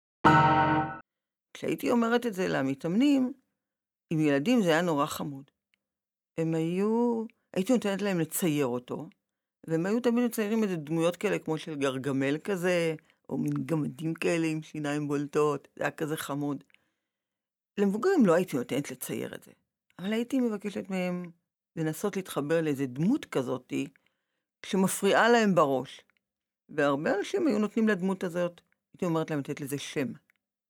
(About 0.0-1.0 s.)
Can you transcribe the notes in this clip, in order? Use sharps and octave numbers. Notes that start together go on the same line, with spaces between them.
F#1 D#3 A#5 E6 F#6